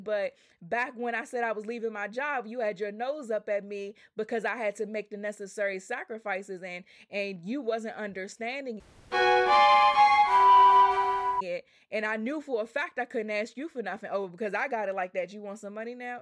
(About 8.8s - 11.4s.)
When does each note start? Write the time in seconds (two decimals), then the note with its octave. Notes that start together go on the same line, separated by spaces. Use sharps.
9.12 F#4 B4 G#5
9.48 D5 G#5 C6
9.95 C#6 C7
10.28 G4 F#5 B5
10.91 B5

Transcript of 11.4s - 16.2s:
it. And I knew for a fact I couldn't ask you for nothing. Oh, because I got it like that. You want some money now?